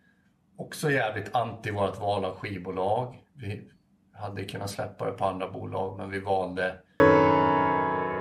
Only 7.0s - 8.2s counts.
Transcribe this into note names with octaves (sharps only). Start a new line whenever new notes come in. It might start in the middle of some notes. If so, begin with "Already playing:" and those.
Already playing: F#2 D#3 A4 B4 C#5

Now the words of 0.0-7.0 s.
också jävligt anti vårt val av skivbolag. Vi hade kunnat släppa det på andra bolag men vi valde